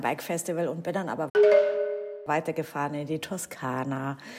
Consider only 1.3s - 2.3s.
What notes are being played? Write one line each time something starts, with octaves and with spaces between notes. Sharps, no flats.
G#4
D#5
D5